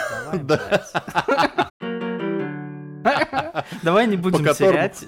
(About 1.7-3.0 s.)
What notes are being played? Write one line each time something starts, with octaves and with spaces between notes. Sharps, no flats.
F#3 A#3
F#3 A#3
E3 G3
D3 F#3